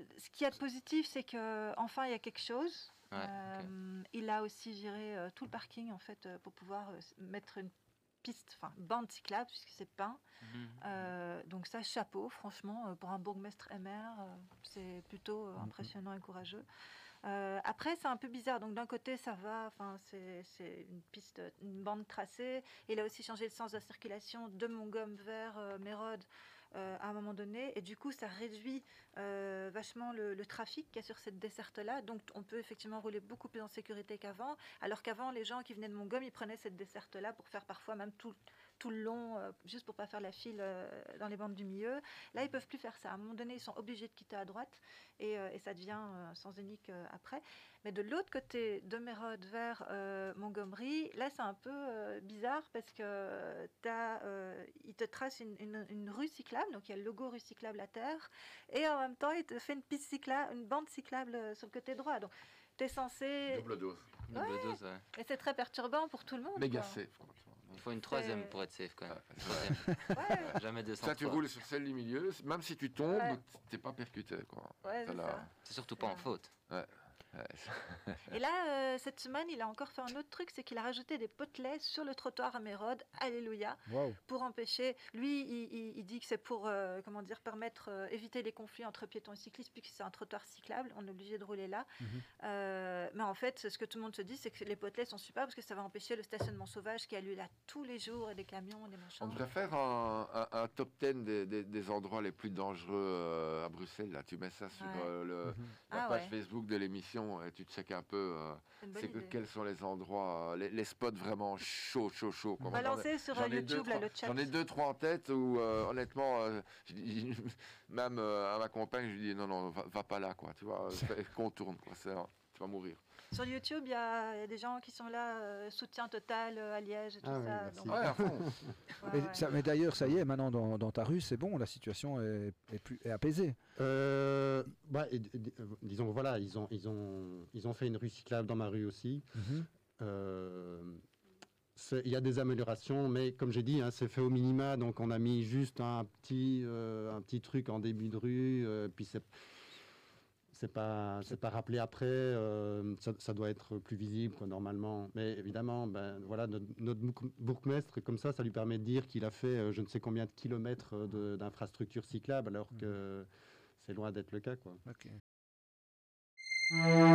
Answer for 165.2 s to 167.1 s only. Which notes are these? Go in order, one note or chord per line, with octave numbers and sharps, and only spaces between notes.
C7
E3